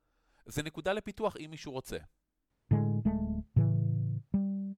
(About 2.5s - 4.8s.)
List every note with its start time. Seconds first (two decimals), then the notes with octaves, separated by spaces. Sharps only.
2.71 A2 D3 G#3
3.05 D1 G#3 A3
3.56 A2 C#3 E3
4.34 G3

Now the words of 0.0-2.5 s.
זה נקודה לפיתוח אם מישהו רוצה.